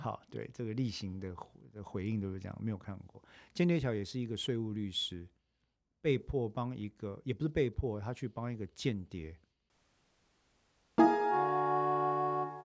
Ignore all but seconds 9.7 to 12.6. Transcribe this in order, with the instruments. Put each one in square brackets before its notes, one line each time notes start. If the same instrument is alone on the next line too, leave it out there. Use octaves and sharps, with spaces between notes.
[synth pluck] A#3 E4 G#4 [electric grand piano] F5 G#5 A#5
[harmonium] D3 F#4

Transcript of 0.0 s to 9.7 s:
好，对这个例行的回的回应都是这样，没有看过。间谍桥也是一个税务律师，被迫帮一个，也不是被迫，他去帮一个间谍